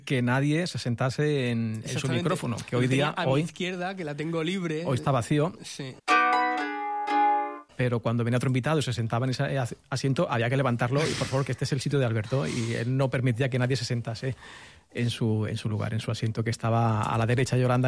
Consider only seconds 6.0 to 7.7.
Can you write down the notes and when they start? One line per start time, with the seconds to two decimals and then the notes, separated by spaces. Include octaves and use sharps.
6.08 B3 D#4 F#4 D6
6.33 B5
6.58 D4 G#4
7.07 D4 F4 G#4